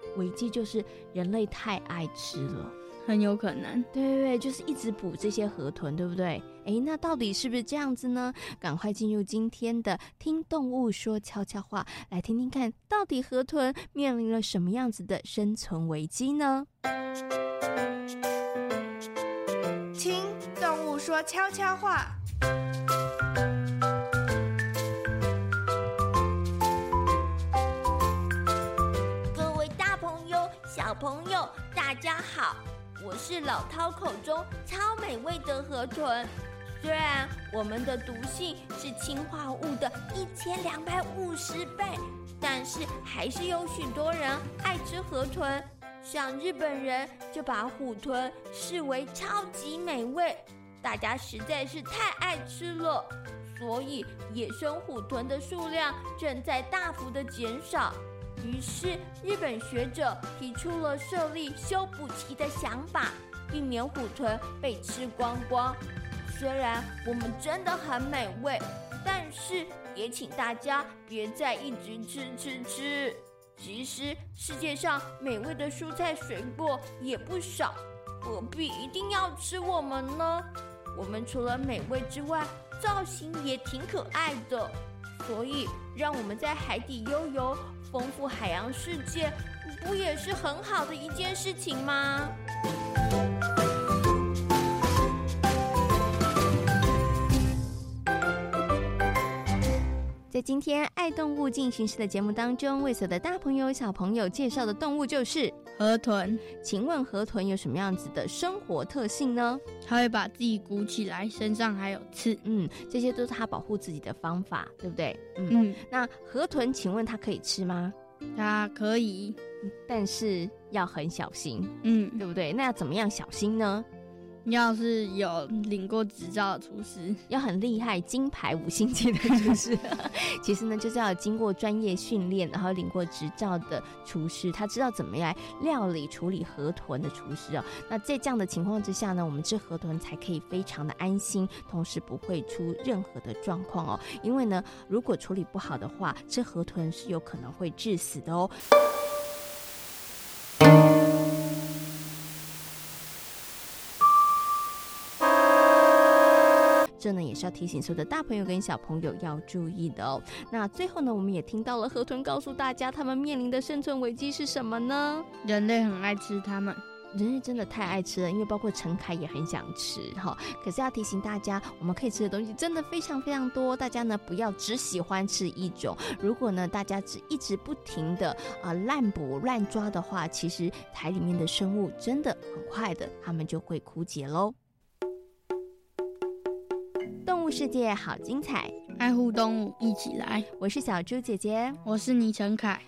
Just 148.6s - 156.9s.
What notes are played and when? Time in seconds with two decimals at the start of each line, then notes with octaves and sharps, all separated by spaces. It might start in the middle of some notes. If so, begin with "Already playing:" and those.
148.72 D5
150.61 D#3 D4
154.01 D6
155.21 C#4 D#4 E4 C5 C#5 D#5